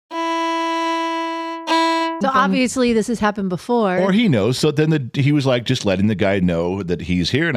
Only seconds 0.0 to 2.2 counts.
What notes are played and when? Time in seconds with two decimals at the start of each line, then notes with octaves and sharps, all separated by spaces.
0.13 E4
1.68 E4